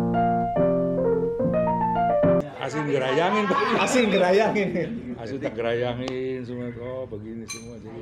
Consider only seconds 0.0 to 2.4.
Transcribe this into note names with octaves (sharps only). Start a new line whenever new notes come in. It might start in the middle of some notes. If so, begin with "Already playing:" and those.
Already playing: A#2 F3
F5
C3 F3 D5
C5
A#4
A4
A#4
A#2 F3 C5
D#5
A#5
A5
F5
D5
C3 F3 D5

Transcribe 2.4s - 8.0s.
asing gerayangin, Pak. Asing gerayangin. Asing tak gerayangin semua. Oh, begini semua jadi.